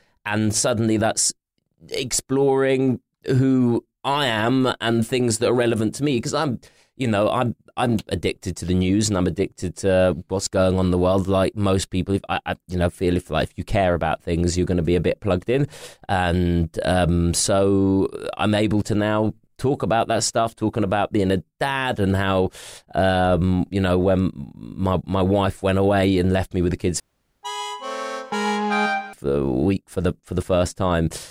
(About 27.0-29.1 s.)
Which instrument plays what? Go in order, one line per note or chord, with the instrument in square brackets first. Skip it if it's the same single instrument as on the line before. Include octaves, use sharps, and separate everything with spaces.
[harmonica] G#4 G#5 B5
A3 C4 C#5
[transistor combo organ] G#3 [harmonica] A#4 G#5 B5
[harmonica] D#4 F5 D#6 [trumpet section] G5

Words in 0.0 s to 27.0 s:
And suddenly that's exploring who I am and things that are relevant to me because I'm, you know, I'm I'm addicted to the news and I'm addicted to what's going on in the world. Like most people, if I, I you know, feel if like if you care about things, you're going to be a bit plugged in, and um, so I'm able to now talk about that stuff, talking about being a dad and how, um, you know, when my my wife went away and left me with the kids